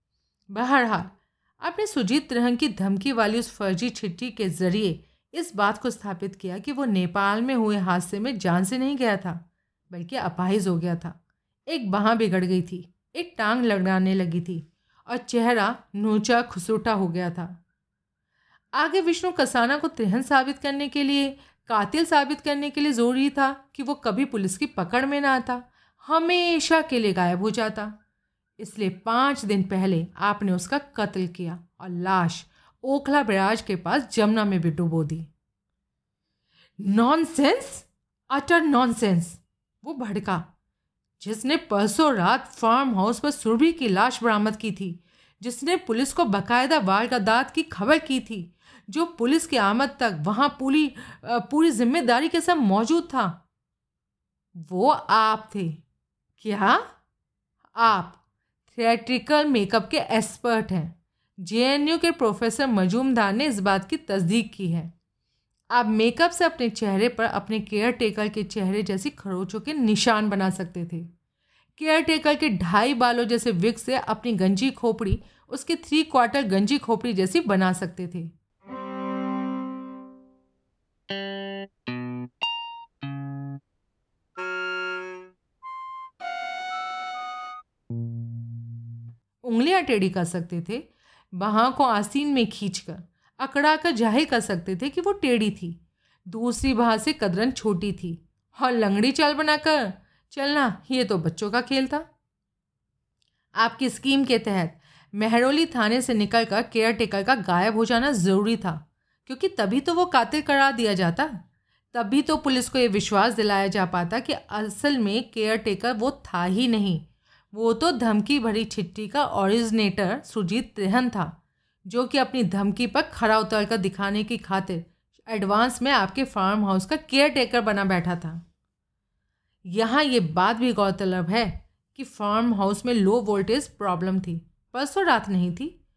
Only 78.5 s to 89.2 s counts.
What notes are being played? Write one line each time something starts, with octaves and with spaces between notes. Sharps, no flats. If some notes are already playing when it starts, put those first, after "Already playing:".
G3 C4
G3
B2
A#5
C#3
F#3 F6
C6
F5 F#5
E6
D#6
A#2